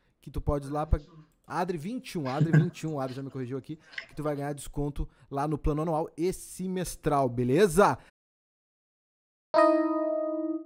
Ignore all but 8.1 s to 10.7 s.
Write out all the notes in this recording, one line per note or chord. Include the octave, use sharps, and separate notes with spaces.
D#4 E4 D#5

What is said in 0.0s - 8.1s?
que tu pode ir lá para ADRI21, ADRI21, Adri já me corrigiu aqui, que tu vai ganhar desconto lá no plano anual e semestral, beleza?